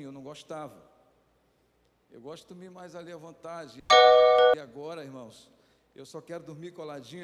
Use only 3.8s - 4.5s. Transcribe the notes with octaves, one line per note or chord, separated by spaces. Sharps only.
B4 D#5 F#5 D6
B4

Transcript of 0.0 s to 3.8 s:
eu não gostava. Eu gosto de dormir mais ali à vontade.